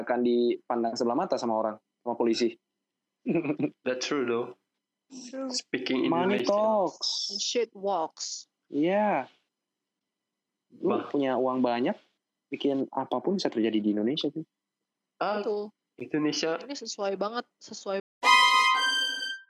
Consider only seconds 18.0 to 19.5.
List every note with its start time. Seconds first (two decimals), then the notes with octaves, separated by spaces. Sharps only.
18.24 B5 C6 D#6
18.76 G6